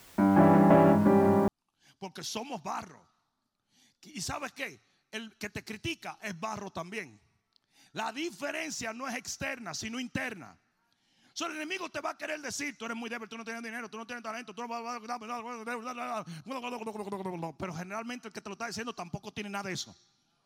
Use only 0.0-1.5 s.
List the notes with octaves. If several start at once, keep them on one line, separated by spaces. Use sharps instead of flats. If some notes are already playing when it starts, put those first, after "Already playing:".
G2
E3 G3 C#4 E4
G2
E3 G3 C#4 E4
G#2
G3 C#4 G4
G#2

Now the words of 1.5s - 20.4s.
Porque somos barro. ¿Y sabes qué? El que te critica es barro también. La diferencia no es externa, sino interna. So, el enemigo te va a querer decir, tú eres muy débil, tú no tienes dinero, tú no tienes talento, tú pero generalmente el que te lo está diciendo tampoco tiene nada de eso.